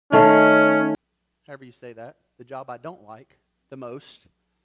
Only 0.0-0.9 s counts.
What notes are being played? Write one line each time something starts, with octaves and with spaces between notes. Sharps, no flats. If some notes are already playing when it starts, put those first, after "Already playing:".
D#3 A3 C#4 F5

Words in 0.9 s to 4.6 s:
however you say that, the job I don't like the most,